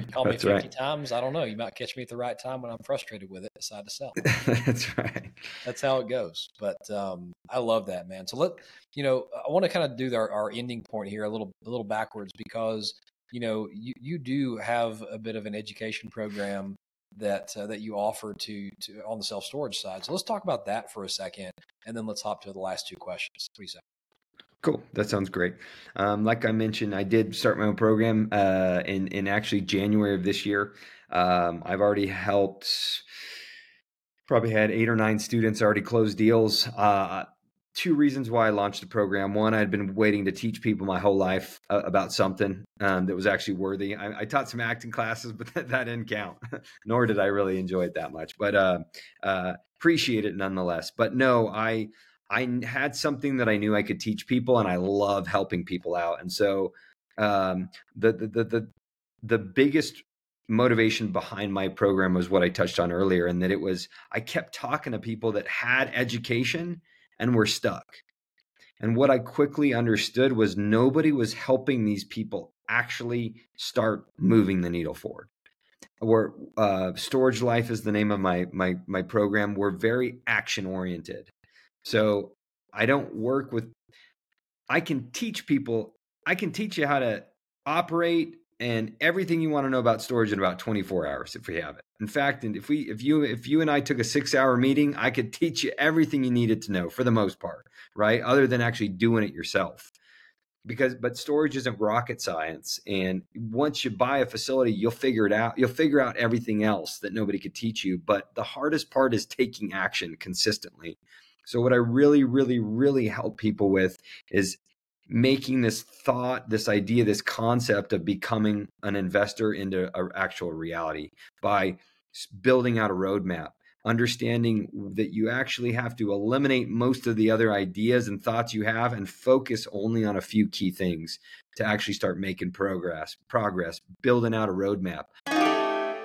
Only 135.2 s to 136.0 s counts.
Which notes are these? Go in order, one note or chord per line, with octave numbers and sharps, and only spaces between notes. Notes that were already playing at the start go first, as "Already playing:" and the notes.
A3 C#4 D#4 F4 G4